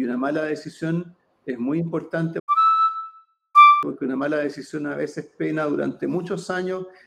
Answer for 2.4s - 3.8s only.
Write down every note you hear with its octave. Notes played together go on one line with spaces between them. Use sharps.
D6
E6
D6